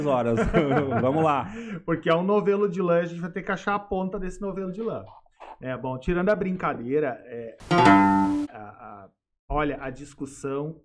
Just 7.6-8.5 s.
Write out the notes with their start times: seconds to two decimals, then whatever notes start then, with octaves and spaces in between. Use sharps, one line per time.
7.71 F3
7.78 B2
7.85 G2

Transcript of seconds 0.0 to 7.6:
horas. Vamos lá. Porque é um novelo de lã, a gente vai ter que achar a ponta desse novelo de lã. É, bom, tirando a brincadeira, é,